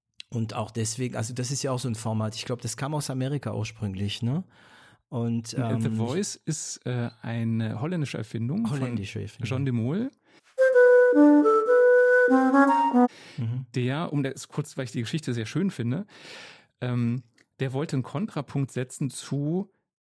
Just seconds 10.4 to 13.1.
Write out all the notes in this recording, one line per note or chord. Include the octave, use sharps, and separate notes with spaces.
C5
B4
D4
A4
B4
C4
C#4
A#5
B3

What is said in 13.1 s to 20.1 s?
Mhm. der, um das kurz, weil ich die Geschichte sehr schön finde, ähm, der wollte einen Kontrapunkt setzen zu